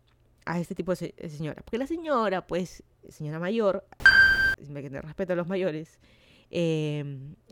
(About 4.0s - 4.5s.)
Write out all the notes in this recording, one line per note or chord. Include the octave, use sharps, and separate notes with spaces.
G6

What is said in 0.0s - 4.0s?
a este tipo de, señora, porque la señora, pues, señora mayor,